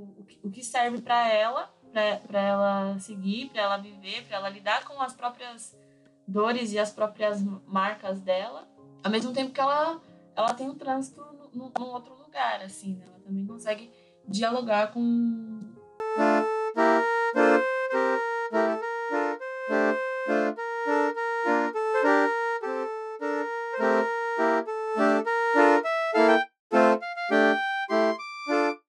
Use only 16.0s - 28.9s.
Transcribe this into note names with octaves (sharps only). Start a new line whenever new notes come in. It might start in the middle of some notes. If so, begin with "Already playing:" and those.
Already playing: A4
A3 D4 F4
A#3 E4 G4 A#4
A#3 D4 F4 A4 C5
C5
C4 G4 A#4
A3 E4 G4 A#4
A4
A#4
D4 F4 A4
C5
A3 D4 G4
A3 D4 F4
A#4
D4 A4
A#4
A#3 D4 F4
A4
C5
D4 G4 A#4
C4 G4 A4
D4 A4 A#4
C5
A3 C4 G4 A#4
A#3 E4 G4
A4
A3 D4 G4
A#4
D4 F4 A4
E5
A#3 E4 A4 F5
G5
A3 C4 F4 A4
F5
F5
A3 D4 G4 G5
A3 E4 G4 C6
D6
D4 F4 A4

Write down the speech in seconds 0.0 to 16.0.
o, o que serve para ela, para ela seguir, para ela viver, para ela lidar com as próprias dores e as próprias marcas dela. Ao mesmo tempo que ela, ela tem um trânsito num outro lugar, assim, né? Ela também consegue dialogar com